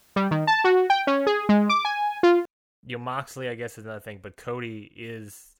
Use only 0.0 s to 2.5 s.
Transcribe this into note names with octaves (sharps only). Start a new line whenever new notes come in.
G3
D#3
A5
F#4
G5
C#4
G#4
G#3
D6
G#5
F4